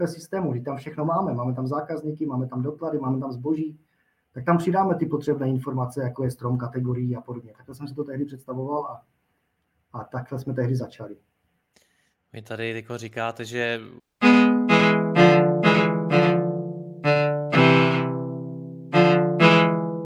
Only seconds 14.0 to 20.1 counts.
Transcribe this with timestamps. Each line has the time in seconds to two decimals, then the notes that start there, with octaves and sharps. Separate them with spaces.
14.22 G#3 B3
14.69 E3 G#3
15.16 D3 F3
15.63 E3 G#3
16.10 D3 F3
17.04 D3
17.52 C3 E3
18.93 D3 F3
19.40 E3 G#3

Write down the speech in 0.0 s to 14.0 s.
systému. Kdy tam všechno máme. Máme tam zákazníky, máme tam doklady, máme tam zboží. tak tam přidáme ty potřebné informace, jako je strom kategorií a podobně. Takhle jsem si to tehdy představoval a, a takhle jsme tehdy začali. Vy tady jako říkáte, že